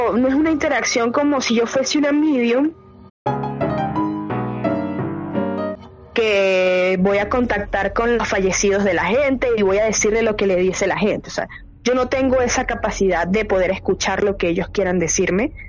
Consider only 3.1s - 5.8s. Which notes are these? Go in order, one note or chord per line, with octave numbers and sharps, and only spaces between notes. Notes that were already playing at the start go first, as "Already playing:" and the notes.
C#2 C#3 G#3 B3 G#5
G#5
E1 D#2 C#3 G#3 E5
D#5
G5
G#2 D#3 G#3 B5
B1 B2 G#3 B3
G2 D#3 A#3 C#4 E5
G1 G2 E3
G2 G3 A#3 C#4
D#5